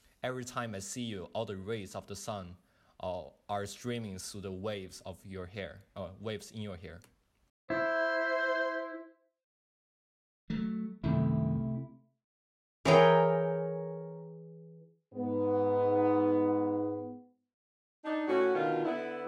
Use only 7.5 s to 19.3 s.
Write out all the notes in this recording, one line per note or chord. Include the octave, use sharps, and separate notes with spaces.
E4 C5
F#3 A3
C2 F#2 C3 D#3 A3 E4
E3 G#4 A#4 C#5 G5
G#2 B3
D4 D#4
A2 C#4 F#4
B2 D3 D#3 F4
D3 B3 E4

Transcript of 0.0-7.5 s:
Every time I see you, all the rays of the sun uh, are streaming through the waves of your hair, uh, waves in your hair.